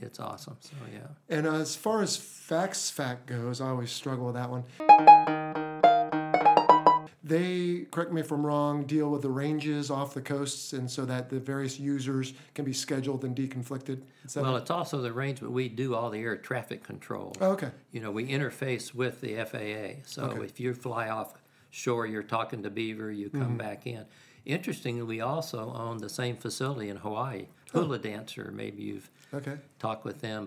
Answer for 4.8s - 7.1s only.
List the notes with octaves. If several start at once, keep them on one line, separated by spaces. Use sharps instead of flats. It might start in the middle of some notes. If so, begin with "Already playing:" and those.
Already playing: D#4
G#5
D#3
G#5
D#3
D#3
D#3 F5
D#3
F#5
D#3 G#5
A#5
D#3 B5
B5